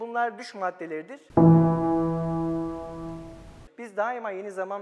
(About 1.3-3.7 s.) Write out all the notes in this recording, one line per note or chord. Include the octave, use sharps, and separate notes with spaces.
E3